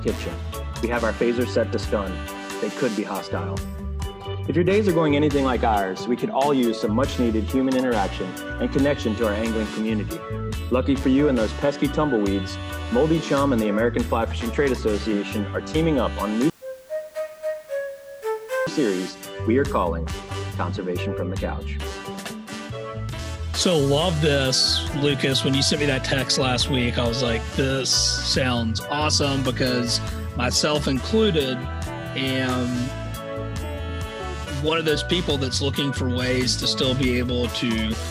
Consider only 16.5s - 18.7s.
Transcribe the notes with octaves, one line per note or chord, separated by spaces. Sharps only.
C5
D#5
D#5
D#5
C#5
A4
C5